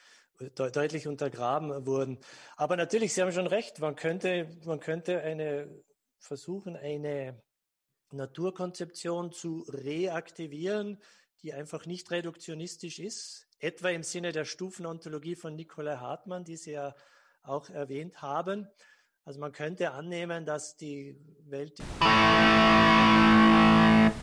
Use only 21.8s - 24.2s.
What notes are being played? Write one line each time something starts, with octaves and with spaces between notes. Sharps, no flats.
E3 A3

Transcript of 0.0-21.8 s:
de deutlich untergraben worden. Aber natürlich, Sie haben schon recht, man könnte, man könnte eine versuchen, eine Naturkonzeption zu reaktivieren, die einfach nicht reduktionistisch ist, etwa im Sinne der Stufenontologie von Nikolai Hartmann, die Sie ja auch erwähnt haben. Also man könnte annehmen, dass die Welt